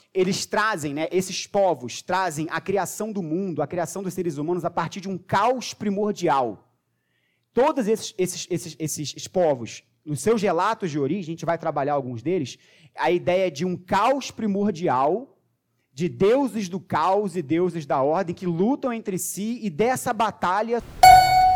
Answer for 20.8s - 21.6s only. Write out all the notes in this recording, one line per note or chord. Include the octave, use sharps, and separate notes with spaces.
F#5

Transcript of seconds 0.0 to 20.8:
eles trazem, né, esses povos trazem a criação do mundo, a criação dos seres humanos a partir de um caos primordial. Todos esses, esses, esses, esses povos, nos seus relatos de origem, a gente vai trabalhar alguns deles, a ideia de um caos primordial, de deuses do caos e deuses da ordem que lutam entre si, e dessa batalha